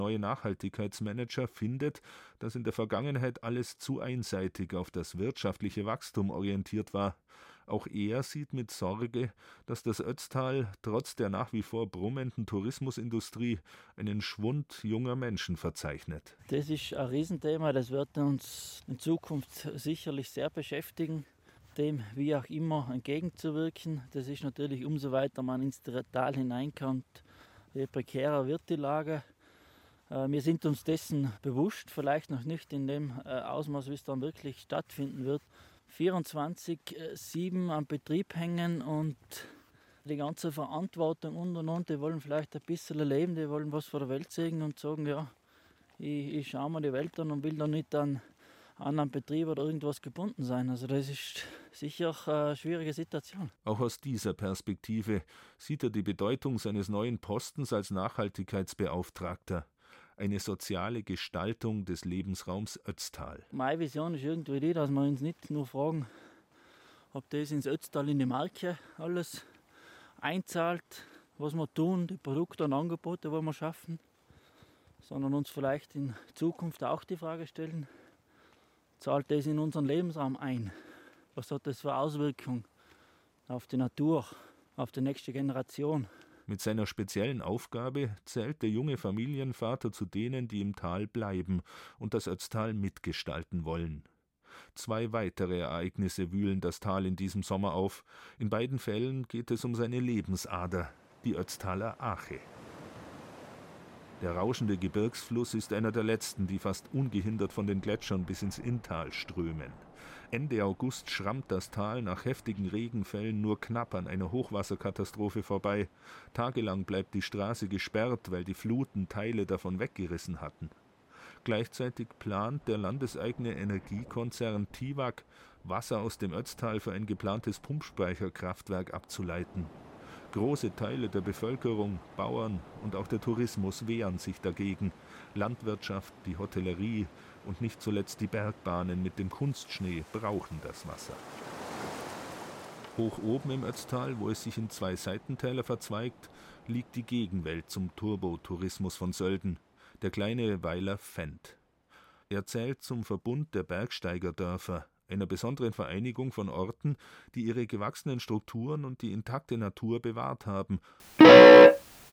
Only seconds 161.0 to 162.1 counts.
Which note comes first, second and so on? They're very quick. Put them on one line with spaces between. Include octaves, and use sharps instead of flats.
D#4 B4 C#5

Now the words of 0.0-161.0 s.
neue Nachhaltigkeitsmanager, findet, dass in der Vergangenheit alles zu einseitig auf das wirtschaftliche Wachstum orientiert war. Auch er sieht mit Sorge, dass das Ötztal trotz der nach wie vor brummenden Tourismusindustrie einen Schwund junger Menschen verzeichnet. Das ist ein Riesenthema, das wird uns in Zukunft sicherlich sehr beschäftigen dem wie auch immer entgegenzuwirken. Das ist natürlich umso weiter man ins Tal hineinkommt, je prekärer wird die Lage. Äh, wir sind uns dessen bewusst, vielleicht noch nicht in dem äh, Ausmaß, wie es dann wirklich stattfinden wird. 24-7 äh, am Betrieb hängen und die ganze Verantwortung und und und, die wollen vielleicht ein bisschen leben, die wollen was von der Welt sehen und sagen, ja, ich, ich schaue mir die Welt an und will da nicht an anderen Betrieb oder irgendwas gebunden sein. Also das ist sicher eine schwierige Situation. Auch aus dieser Perspektive sieht er die Bedeutung seines neuen Postens als Nachhaltigkeitsbeauftragter eine soziale Gestaltung des Lebensraums Ötztal. Meine Vision ist irgendwie die, dass wir uns nicht nur fragen, ob das ins Ötztal in die Marke alles einzahlt, was wir tun, die Produkte und Angebote, die wir schaffen, sondern uns vielleicht in Zukunft auch die Frage stellen, zahlt das in unseren Lebensraum ein? Was hat das für Auswirkungen auf die Natur, auf die nächste Generation? Mit seiner speziellen Aufgabe zählt der junge Familienvater zu denen, die im Tal bleiben und das Ötztal mitgestalten wollen. Zwei weitere Ereignisse wühlen das Tal in diesem Sommer auf. In beiden Fällen geht es um seine Lebensader, die Ötztaler Ache. Der rauschende Gebirgsfluss ist einer der letzten, die fast ungehindert von den Gletschern bis ins Inntal strömen. Ende August schrammt das Tal nach heftigen Regenfällen nur knapp an einer Hochwasserkatastrophe vorbei. Tagelang bleibt die Straße gesperrt, weil die Fluten Teile davon weggerissen hatten. Gleichzeitig plant der landeseigene Energiekonzern Tiwag, Wasser aus dem Ötztal für ein geplantes Pumpspeicherkraftwerk abzuleiten. Große Teile der Bevölkerung, Bauern und auch der Tourismus wehren sich dagegen. Landwirtschaft, die Hotellerie und nicht zuletzt die Bergbahnen mit dem Kunstschnee brauchen das Wasser. Hoch oben im Ötztal, wo es sich in zwei Seitentäler verzweigt, liegt die Gegenwelt zum Turbotourismus von Sölden, der kleine Weiler Fendt. Er zählt zum Verbund der Bergsteigerdörfer, einer besonderen Vereinigung von Orten, die ihre gewachsenen Strukturen und die intakte Natur bewahrt haben,